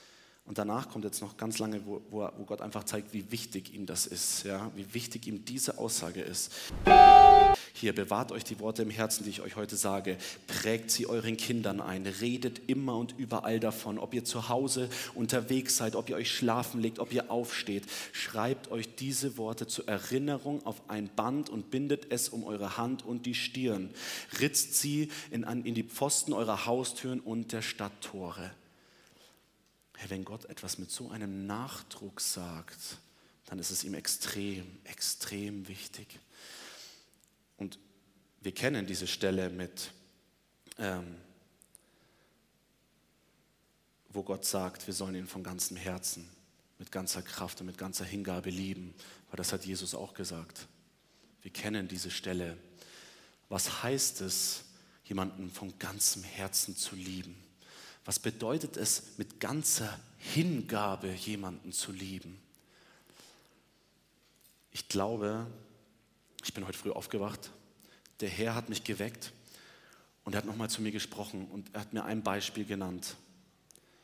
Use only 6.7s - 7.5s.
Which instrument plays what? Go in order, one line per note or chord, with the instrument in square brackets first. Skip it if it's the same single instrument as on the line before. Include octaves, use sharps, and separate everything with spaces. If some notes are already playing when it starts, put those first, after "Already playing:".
[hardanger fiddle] G4 [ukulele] G#4 F#5